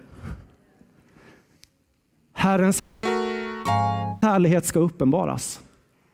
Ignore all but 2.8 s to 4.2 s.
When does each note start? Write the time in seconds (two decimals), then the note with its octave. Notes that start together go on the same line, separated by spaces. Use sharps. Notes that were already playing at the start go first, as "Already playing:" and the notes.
3.03 A3 F#4 A#4
3.65 F2 G#2 F5 G#5 A#5 C#6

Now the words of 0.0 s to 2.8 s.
Herrens